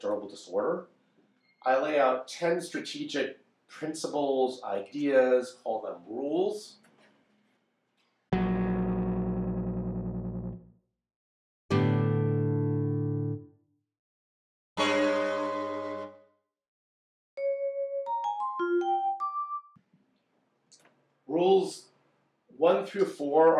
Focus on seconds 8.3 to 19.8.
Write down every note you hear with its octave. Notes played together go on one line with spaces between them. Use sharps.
A#1 F#3
A2 D3 B3 D4 G4 D5
G2 G#3 C#5
C#5
A#5
G#5
C6
F4
G5
D6